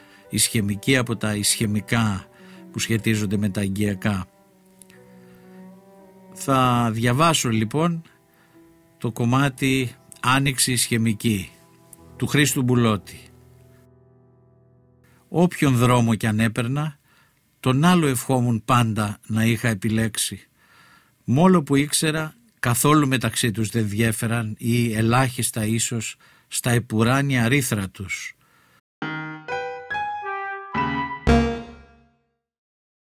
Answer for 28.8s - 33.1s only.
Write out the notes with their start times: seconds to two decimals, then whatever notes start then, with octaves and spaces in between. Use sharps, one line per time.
29.02 D#3
29.48 B4 G5
29.91 G#5 G#6
30.25 G4
30.74 D#2 C#3 B5 E7
31.27 C#2 A#3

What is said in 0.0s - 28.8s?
Ισχυμική από τα ισχυμικά που σχετίζονται με τα αγκιακά θα διαβάσω λοιπόν το κομμάτι Άνοιξη Ισχυμική του Χρήστου Μπουλώτη Όποιον δρόμο κι αν έπαιρνα τον άλλο ευχόμουν πάντα να είχα επιλέξει. Μόλο που ήξερα καθόλου μεταξύ τους δεν διέφεραν ή ελάχιστα ίσως στα επουράνια ρήθρα τους.